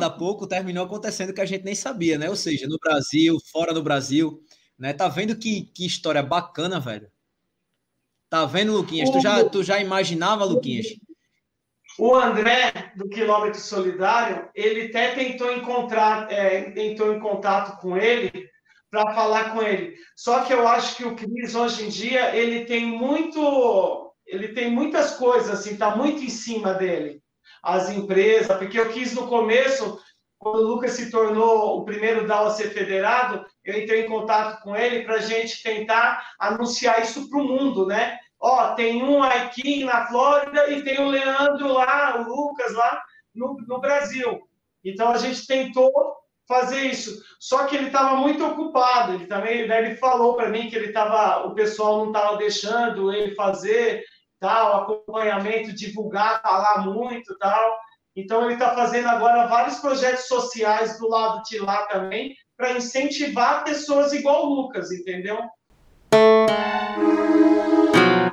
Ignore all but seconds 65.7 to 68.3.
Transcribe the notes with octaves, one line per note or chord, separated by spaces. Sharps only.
A3
G#3 F#5 A5
D#4 E4 G#4
B2 F3 F#3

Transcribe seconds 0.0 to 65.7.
há pouco terminou acontecendo que a gente nem sabia, né? Ou seja, no Brasil, fora do Brasil, Né? Tá vendo que, que história bacana, velho? Tá vendo, Luquinhas? Tu já, tu já imaginava, Luquinhas? O André, do Quilômetro Solidário, ele até tentou encontrar, é, entrou em contato com ele para falar com ele. Só que eu acho que o Cris, hoje em dia, ele tem muito. Ele tem muitas coisas, assim, tá muito em cima dele. As empresas, porque eu quis no começo quando o Lucas se tornou o primeiro DAO a ser federado, eu entrei em contato com ele para a gente tentar anunciar isso para o mundo, né? Ó, tem um aqui na Flórida e tem o Leandro lá, o Lucas lá no, no Brasil. Então a gente tentou fazer isso. Só que ele estava muito ocupado. Ele também, né, ele falou para mim que ele estava, o pessoal não estava deixando ele fazer tal acompanhamento, divulgar, falar muito, tal. Então, ele está fazendo agora vários projetos sociais do lado de lá também, para incentivar pessoas igual o Lucas, entendeu?